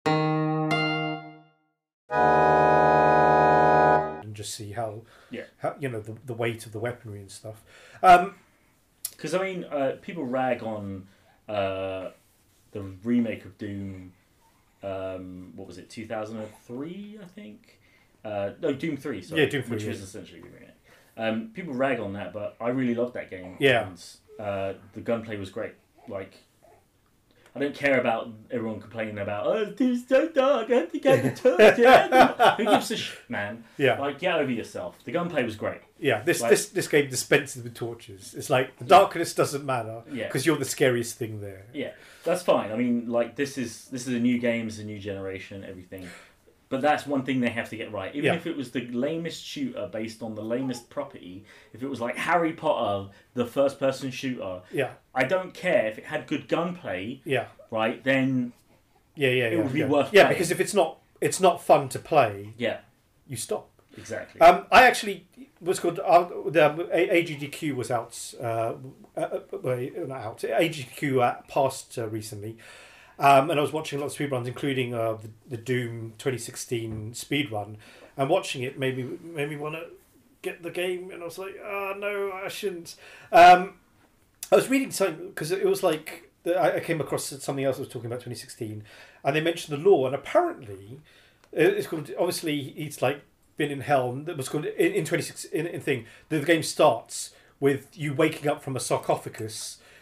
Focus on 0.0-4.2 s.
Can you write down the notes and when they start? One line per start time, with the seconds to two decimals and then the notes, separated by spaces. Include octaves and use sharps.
0.06 D#3
0.71 F5
2.11 D#2 D3 B4 D#5 G#5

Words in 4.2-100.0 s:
and just see how Yeah. how you know the, the weight of the weaponry and stuff. Um, Because I mean, uh, people rag on uh, the remake of Doom. Um, what was it? Two thousand and three, I think. Uh, no, Doom three. Sorry, Yeah, Doom 3, which was essentially a remake. Um, people rag on that, but I really loved that game. Yeah. and, uh, the gunplay was great. Like, I don't care about everyone complaining about oh, Doom's so dark. I have to get the torch. Who gives a shit, man? yeah, Like, get over yourself. The gunplay was great. yeah. This like- this this game dispenses with torches. It's like the darkness doesn't matter Yeah. because you're the scariest thing there. Yeah, that's fine. I mean, like this is this is a new game, it's a new generation, everything. But that's one thing they have to get right. Even Yeah. if it was the lamest shooter based on the lamest property, if it was like Harry Potter, the first-person shooter, Yeah, I don't care if it had good gunplay, yeah, right? Then yeah, yeah. It yeah, would be yeah. worth Yeah, playing. because if it's not it's not fun to play, yeah, you stop. exactly. Um, I actually was called uh, the AGDQ was out. Uh, uh, uh, not out. AGDQ uh, passed uh, recently, um, and I was watching a lot of speedruns, including uh, the, the Doom 2016 speedrun. And watching it made me made me want to get the game, and I was like, oh no, I shouldn't. Um, I was reading something because it was like I I came across something else that was talking about 2016, and they mentioned the lore, and apparently it's called. Obviously, it's like been in hell. That was called in, in 26 in, in thing. The, the game starts with you waking up from a sarcophagus.